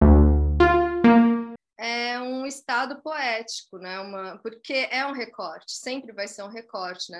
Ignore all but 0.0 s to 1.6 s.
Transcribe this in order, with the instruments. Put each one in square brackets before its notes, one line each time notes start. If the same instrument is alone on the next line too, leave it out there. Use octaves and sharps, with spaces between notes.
[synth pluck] D2
F4
A#3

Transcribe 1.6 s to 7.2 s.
é, um estado poético, né? Uma, porque é um recorte, sempre vai ser um recorte, né?